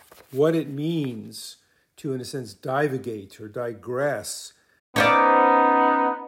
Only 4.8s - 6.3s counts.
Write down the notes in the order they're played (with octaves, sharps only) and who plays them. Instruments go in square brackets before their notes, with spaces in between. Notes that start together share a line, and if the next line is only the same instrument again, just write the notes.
[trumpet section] B3 D#4 [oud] C#4 C5 D5